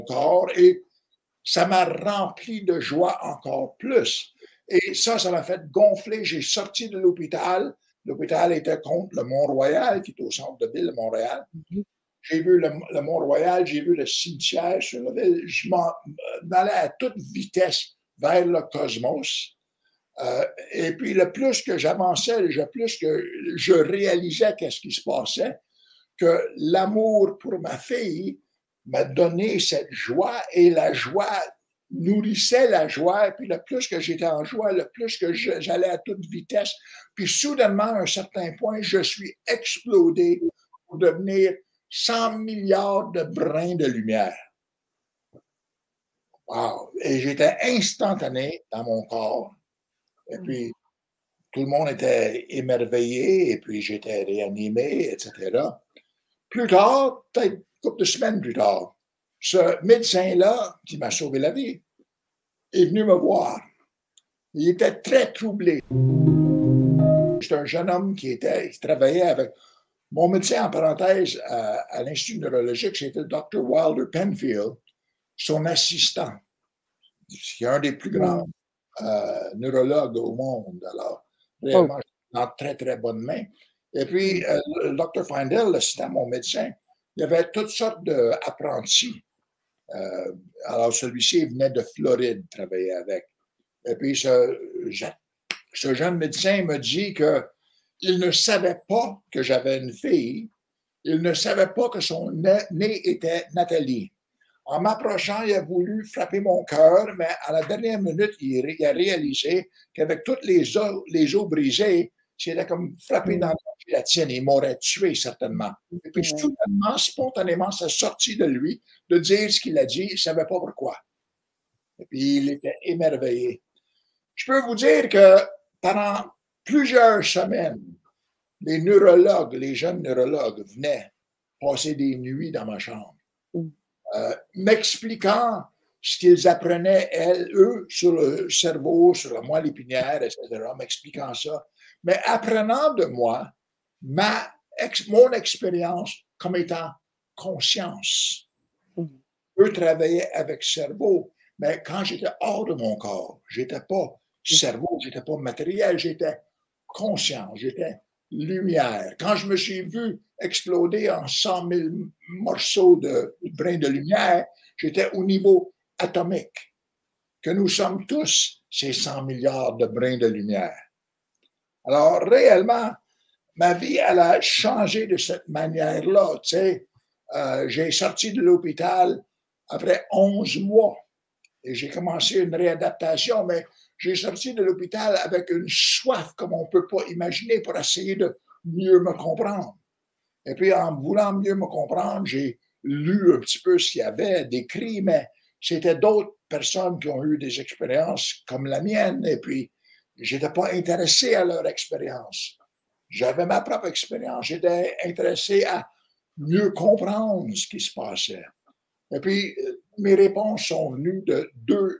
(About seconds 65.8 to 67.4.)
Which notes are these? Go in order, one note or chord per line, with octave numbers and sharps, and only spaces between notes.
C3
D#3
D#4
C4
C3
D#3
D#5
F4